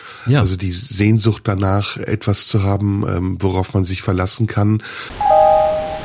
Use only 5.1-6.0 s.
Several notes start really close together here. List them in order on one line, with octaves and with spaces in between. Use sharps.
G#5 G5 D#5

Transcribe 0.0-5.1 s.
Ja. Also die Sehnsucht danach, etwas zu haben, ähm, worauf man sich verlassen kann,